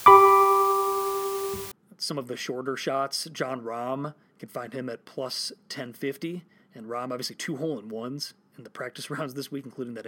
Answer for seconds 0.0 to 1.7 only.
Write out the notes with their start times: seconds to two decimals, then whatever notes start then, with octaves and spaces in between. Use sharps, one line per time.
0.06 G4 B5 D6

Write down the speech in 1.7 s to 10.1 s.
some of the shorter shots. Jon Rahm, you can find him at plus 1050. And Rahm, obviously, two hole in ones in the practice rounds this week, including that